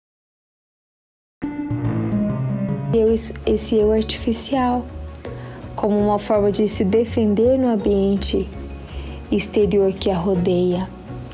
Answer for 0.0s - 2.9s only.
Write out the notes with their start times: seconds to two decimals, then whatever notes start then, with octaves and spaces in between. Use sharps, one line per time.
1.43 D4
1.70 A#2
1.84 A1
2.12 G#3
2.30 C3
2.50 G3
2.68 C#3